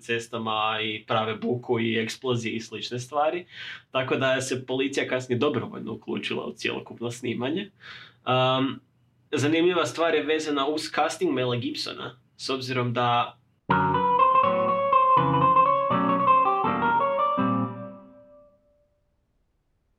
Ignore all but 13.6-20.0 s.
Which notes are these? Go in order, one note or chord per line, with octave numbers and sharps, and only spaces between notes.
F#2 D3 F#3 A#4
B4
C5
C5
A2 F#3 B3 C#5
C#5
C5
F2 C#3 E3 B4
B4
C5
C5
C#5
B2 F#3 A3 C#4 D5
C#5
C#5
C5
G4
E2 B2 G3 A#3 D4 A4
A#4
C#5
D5
A#2 G3 C4